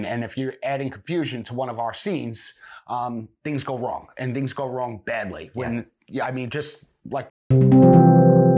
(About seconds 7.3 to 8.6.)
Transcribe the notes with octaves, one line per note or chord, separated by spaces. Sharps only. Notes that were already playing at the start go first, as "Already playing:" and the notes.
C3
G3
C4
F3
E3